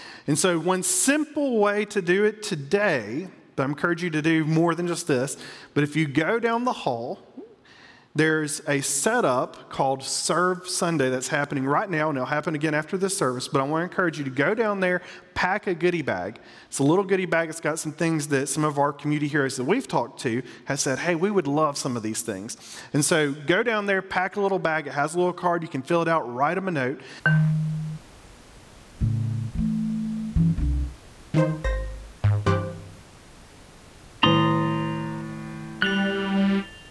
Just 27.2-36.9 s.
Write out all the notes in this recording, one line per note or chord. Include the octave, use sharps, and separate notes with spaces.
D#3
A2 C#3
E3 A3
F#2 E3
C2 D3
D#3 E3 D#4 C5
G#1 C5 A#6
G#2
G2 E3 G4 C5 D6 F#6
A2 D#3 A#5 C6 D#6 A6
G3 F#6 A6 F7 G7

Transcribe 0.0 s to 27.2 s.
And so, one simple way to do it today but I encourage you to do more than just this. But if you go down the hall, there's a setup called Serve Sunday that's happening right now, and it'll happen again after this service. But I want to encourage you to go down there, pack a goodie bag. It's a little goodie bag. It's got some things that some of our community heroes that we've talked to have said, hey, we would love some of these things. And so go down there, pack a little bag. It has a little card. You can fill it out, write them a note.